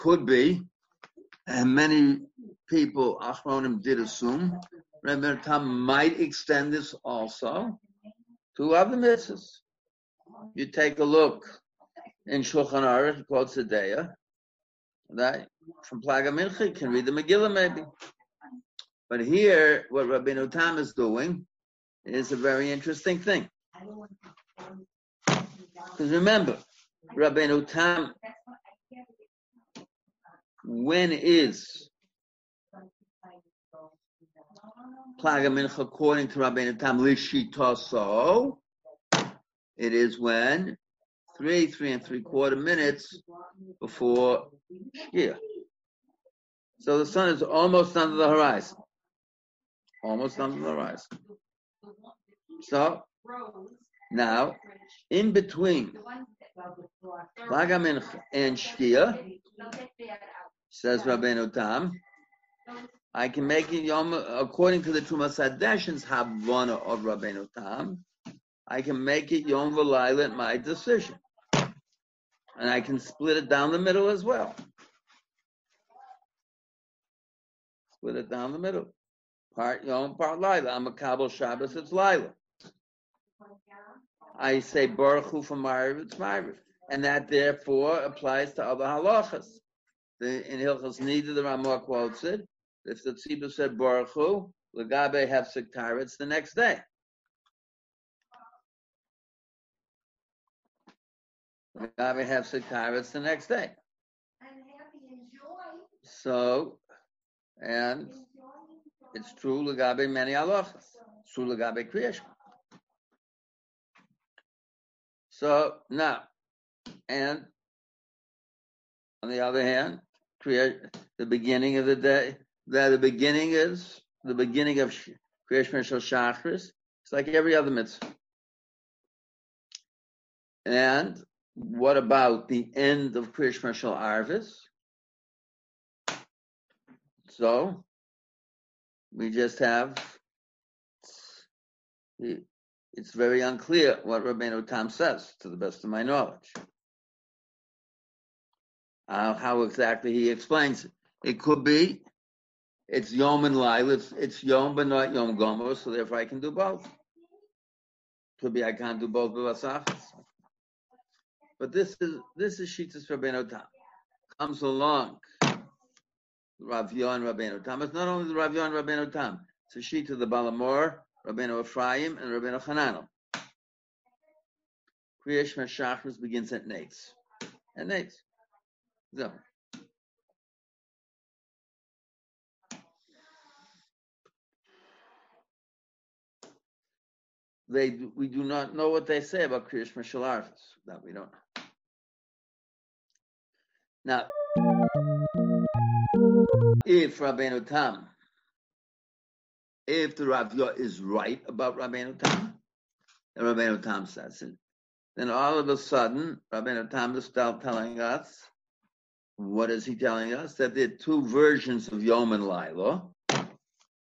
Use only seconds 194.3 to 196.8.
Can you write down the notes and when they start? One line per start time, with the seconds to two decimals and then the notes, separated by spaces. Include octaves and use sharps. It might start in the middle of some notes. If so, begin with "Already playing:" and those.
Already playing: D5
194.56 F3 A#3 G#5
194.70 G5
194.83 F5
194.95 D3 D#5
195.34 F3 A#3
195.74 A#2 G#5
196.13 G3 A#3 A#4
196.49 A#2 C5
196.61 A#4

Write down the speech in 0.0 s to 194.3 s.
could be, and many people, Achronim did assume, Rebbe Tam might extend this also to other mitzvahs. You take a look in Shulchan Aruch, called Sedeya, that from Plaga Mincha, can read the Megillah maybe. But here, what Rabbeinu Tam is doing is a very interesting thing. Because remember, Rabbeinu Tam, when is Plaga according to Rabbeinu Tam Lishitaso? It is when three, three and three quarter minutes before Shkia. So the sun is almost under the horizon. Almost under the rise. So now, in between Lagaminch and Shkia, says Rabbeinu Tam, I can make it Yom, according to the Trumas Hadeshin's Havana of Rabbeinu Tam, I can make it Yom V'Laila my decision. And I can split it down the middle as well. Split it down the middle. Part Yom, part Laila. I'm a Kabul Shabbos, it's Laila. I say Baruch Hu from Ma'ariv, it's Ma'ariv. And that therefore applies to other halachas. The, in Hilchas Nida, the Ramah quotes it. If the Tzibur said Baruch Hu, Lagabe have it's the next day. Lagabe have it's the next day. I'm happy and joy. So, and it's true Lagabe many halachas. True Lagabe Kriyashma. So now, and on the other hand, create the beginning of the day. That the beginning is the beginning of creation Shal Shachris. It's like every other mitzvah. And what about the end of Krishna Shal Arvis? So we just have it's very unclear what Rabbeinu Tam says, to the best of my knowledge. Uh, how exactly he explains it. It could be it's Yom and Lail, it's, it's Yom but not Yom Gomer, so therefore I can do both. Could be I can't do both. But this is this is Shitas Rabbeinu Tam. Comes along Rav Yon Rabbeinu Tam. It's not only the Rav Yon Rabbeinu Tam. It's a sheet of the Balamor Rabbeinu Ephraim, and Rabbeinu Hananel. Kriyash Meshachris begins at Nates. At Nates. So. They, we do not know what they say about Kriyash Meshalarvis. That we don't know. Now,